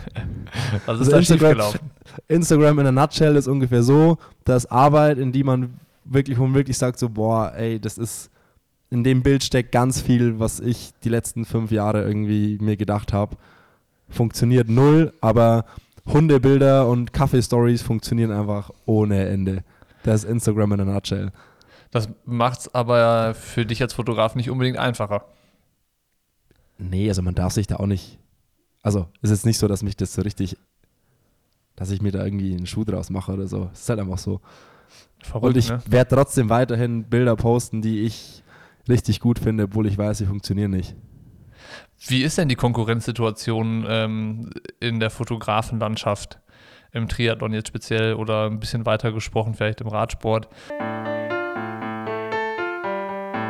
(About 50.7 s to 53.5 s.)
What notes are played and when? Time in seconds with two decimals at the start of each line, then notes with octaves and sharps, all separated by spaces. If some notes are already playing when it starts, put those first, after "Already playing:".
Already playing: D4
50.80 A2
51.05 D4
51.30 F4
51.56 A2
51.82 A2
52.07 A3
52.32 A4
52.58 F4
52.84 G3
53.09 G3
53.34 A2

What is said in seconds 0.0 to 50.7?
also ist also Instagram, Instagram in a nutshell ist ungefähr so, dass Arbeit, in die man wirklich, wo man wirklich sagt so, boah, ey, das ist, in dem Bild steckt ganz viel, was ich die letzten fünf Jahre irgendwie mir gedacht habe. Funktioniert null, aber Hundebilder und Kaffee-Stories funktionieren einfach ohne Ende. Das ist Instagram in a nutshell. Das macht es aber für dich als Fotograf nicht unbedingt einfacher. Nee, also man darf sich da auch nicht. Also ist jetzt nicht so, dass mich das so richtig, dass ich mir da irgendwie einen Schuh draus mache oder so. Es ist halt einfach so. Verrückt, und ich ne? werde trotzdem weiterhin Bilder posten, die ich richtig gut finde, obwohl ich weiß, sie funktionieren nicht. Wie ist denn die Konkurrenzsituation ähm, in der Fotografenlandschaft? Im Triathlon jetzt speziell oder ein bisschen weiter gesprochen, vielleicht im Radsport.